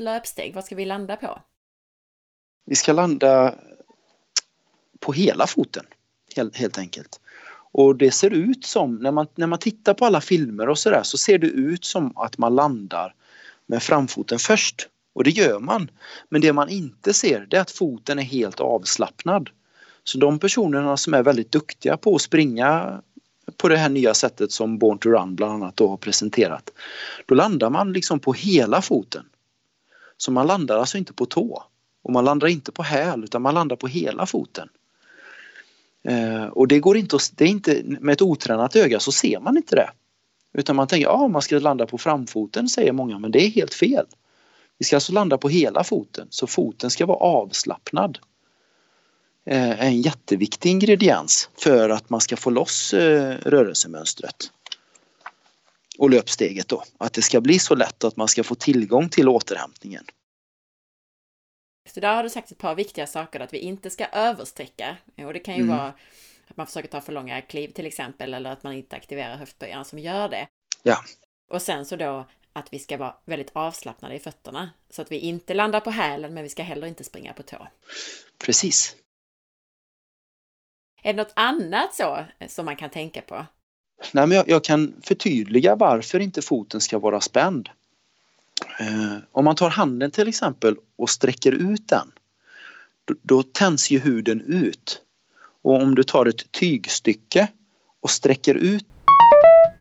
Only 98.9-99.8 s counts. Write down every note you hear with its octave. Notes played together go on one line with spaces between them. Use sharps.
C#6
A#5
D5
E5